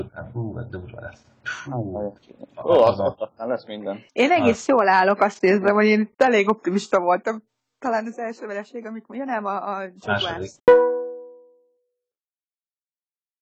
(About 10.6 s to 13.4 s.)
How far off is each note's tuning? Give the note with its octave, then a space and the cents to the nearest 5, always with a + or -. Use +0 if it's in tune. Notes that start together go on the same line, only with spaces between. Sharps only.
B4 -10